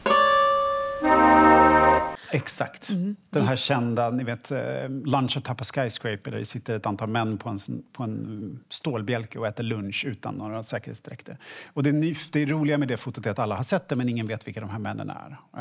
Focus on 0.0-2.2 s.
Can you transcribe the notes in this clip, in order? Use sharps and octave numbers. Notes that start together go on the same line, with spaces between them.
C#5 D5
D#2 C4 D#4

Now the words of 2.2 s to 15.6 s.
Exakt. Mm. Den här kända, ni vet, eh, Lunch top of skyscraper, där det sitter ett antal män på en, på en stålbjälke och äter lunch utan några säkerhetsdräkter. Och det, ny, det roliga med det fotot är att alla har sett det, men ingen vet vilka de här männen är.